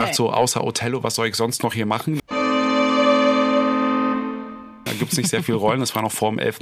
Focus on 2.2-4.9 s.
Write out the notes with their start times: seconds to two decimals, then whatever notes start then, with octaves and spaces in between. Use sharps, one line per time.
2.31 A3 C4 D#4 D5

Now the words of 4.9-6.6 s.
Da gibt's nicht sehr viele Rollen. Das war noch vor dem 11.